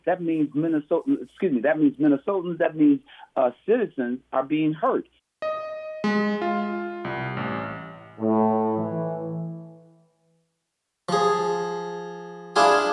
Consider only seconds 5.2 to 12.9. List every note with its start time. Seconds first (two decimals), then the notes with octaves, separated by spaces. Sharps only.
5.42 D#5
6.04 G#3
6.42 F4
7.05 C2
7.37 A1
8.19 A2
8.77 E3
11.09 F3 G#4
12.56 D4 E4 F4 G#4 G#5